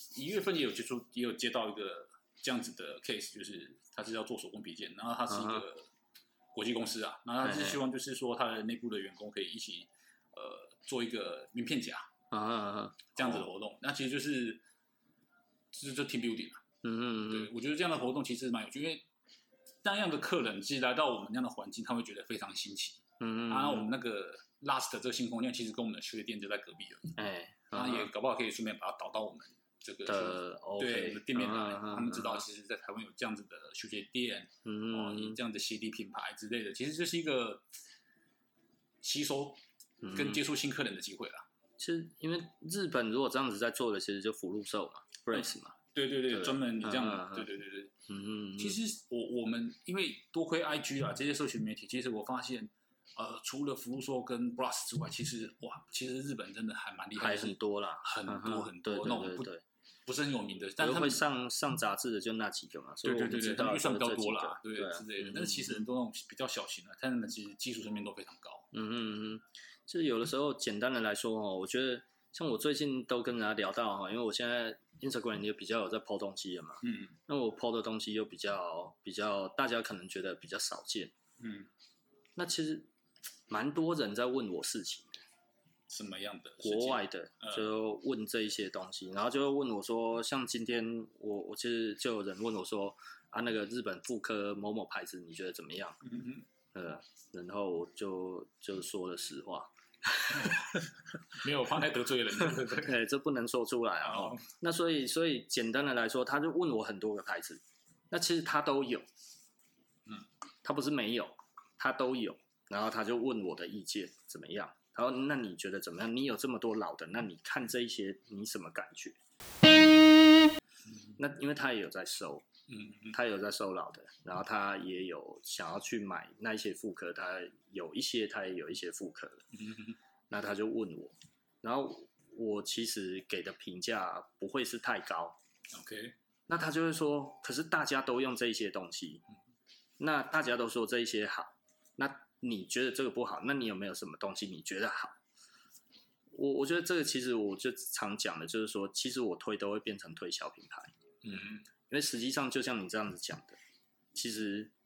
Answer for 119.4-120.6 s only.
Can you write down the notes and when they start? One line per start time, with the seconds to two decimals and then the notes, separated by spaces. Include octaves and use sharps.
119.64 D#4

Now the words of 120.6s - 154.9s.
嗯、那因为他也有在收，嗯，嗯。他有在收老的，然后他也有想要去买那一些复刻，他有一些，他也有一些复刻那他就问我，然后我其实给的评价不会是太高，OK。那他就会说，可是大家都用这一些东西，那大家都说这一些好，那你觉得这个不好？那你有没有什么东西你觉得好？我我觉得这个其实我就常讲的，就是说，其实我推都会变成推小品牌，嗯，因为实际上就像你这样子讲的，其实